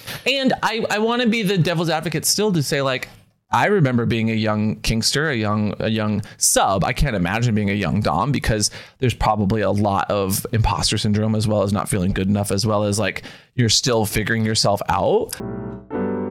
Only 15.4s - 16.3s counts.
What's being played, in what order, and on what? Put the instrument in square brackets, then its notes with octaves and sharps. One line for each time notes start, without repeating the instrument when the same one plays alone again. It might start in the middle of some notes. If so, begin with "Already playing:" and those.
Already playing: [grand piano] B1 A2 G3
G2 F#3 B3 D4 A4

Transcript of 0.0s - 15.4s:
And I, I want to be the devil's advocate still to say like I remember being a young kinkster, a young a young sub. I can't imagine being a young Dom because there's probably a lot of imposter syndrome as well as not feeling good enough, as well as like you're still figuring yourself out.